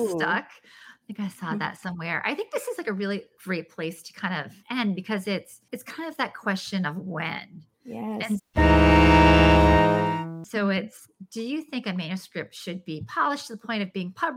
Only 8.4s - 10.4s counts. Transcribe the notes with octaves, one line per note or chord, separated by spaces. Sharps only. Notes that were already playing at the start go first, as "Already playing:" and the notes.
D2 G#2 E3 D#4 A#5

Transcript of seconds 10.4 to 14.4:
so it's do you think a manuscript should be polished to the point of being pub